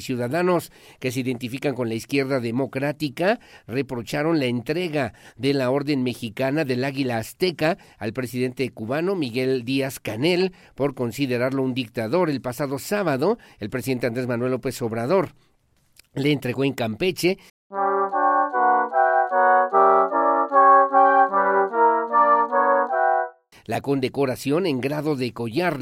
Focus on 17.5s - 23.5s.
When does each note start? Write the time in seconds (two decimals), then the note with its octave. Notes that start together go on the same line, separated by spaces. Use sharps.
17.73 G3 C#4 G4
18.12 D4 F#4 C#5 G5
18.53 A#3 D4 F#4 B4 F#5
18.93 F#4 B4 E5 G5
19.32 B3 F#4 A#4 C#5 F#5
19.73 G3 C#4 G4 A#4 E5
20.11 C#4 E4 A#4 D5
20.51 C#4 G4 C#5 G5
20.91 C#4 G4 C#5 G5
21.31 G3 C#4 G4 B4
21.72 A#3 E4 A#4
22.11 A#3 D4 A#4 D5
22.50 B3 D4 A#4 C#5
22.90 F#4 B4 E5 G5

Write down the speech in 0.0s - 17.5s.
y ciudadanos que se identifican con la izquierda democrática reprocharon la entrega de la Orden Mexicana del Águila Azteca al presidente cubano Miguel Díaz Canel por considerarlo un dictador. El pasado sábado, el presidente Andrés Manuel López Obrador le entregó en Campeche